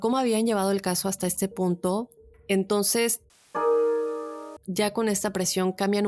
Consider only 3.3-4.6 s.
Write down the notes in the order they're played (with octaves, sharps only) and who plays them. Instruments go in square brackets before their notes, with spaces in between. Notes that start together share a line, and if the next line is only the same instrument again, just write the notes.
[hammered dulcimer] D#4 G#4 A#4 D5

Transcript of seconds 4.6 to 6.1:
ya con esta presión cambian